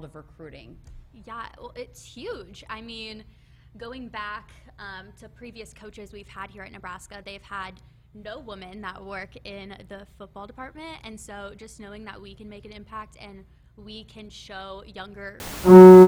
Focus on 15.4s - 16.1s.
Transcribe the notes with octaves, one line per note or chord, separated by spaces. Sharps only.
F#3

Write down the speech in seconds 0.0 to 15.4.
of recruiting? Yeah, well, it's huge. I mean going back um, to previous coaches we've had here at Nebraska, they've had no women that work in the football department. And so just knowing that we can make an impact and we can show younger